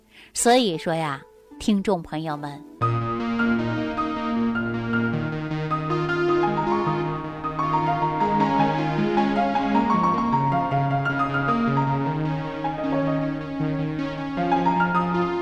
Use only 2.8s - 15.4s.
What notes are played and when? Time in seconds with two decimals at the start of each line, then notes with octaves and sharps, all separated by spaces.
2.81 A#2 D#6
3.01 A#2
3.20 A#3
3.39 A#2 F6
3.59 D#4
3.78 A#3
3.97 D#4 D#6
4.16 A#3
4.36 A#2
4.55 A#2 F6
4.74 A#3
4.93 A#2 F6
5.13 D#3
5.32 D#3
5.51 D#3
5.70 D#3 D#6
5.90 F4 D#6
6.09 F4 F6
6.28 D#3 D#6
6.43 G#3 G#5
6.57 A#5
6.67 F4 C#6
6.86 D#3 D#6
7.05 D#3
7.24 D#3
7.44 D#3 D#6
7.59 F4 C#6
7.73 A#5
7.82 D#3 F5
8.02 D#3 A#5
8.20 G#3 A#5
8.40 C#4 A#5
8.59 D#3 G#5
8.78 F4
8.98 G#3
9.17 C#4 G#5
9.36 C#4 F5
9.55 G#3 G#5
9.74 A#3 A#5
9.90 F3 C#6
10.03 C#6
10.14 A#3 C#6
10.32 C#3 A#5
10.52 F3 F5
10.71 C#3 F5
10.90 C#3 F5
11.05 C#3 F6
11.19 D#6
11.29 C#3 F6
11.48 A#3 D#6
11.67 C#3
11.77 A#5
11.87 C#3
12.06 D#3
12.25 C#4
12.44 D#3
12.64 D#3 G#5
12.78 D#5
12.83 C#4
12.92 C#5
13.02 D#3 D#5
13.21 C#4
13.41 C#4
13.60 D#3
13.79 D#3
13.99 C#4
14.18 C#4
14.37 F3 F5
14.52 F3 G#5
14.65 A#5
14.76 F3 F6
14.94 F3 D#6
15.14 F4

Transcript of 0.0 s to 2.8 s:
所以说呀，听众朋友们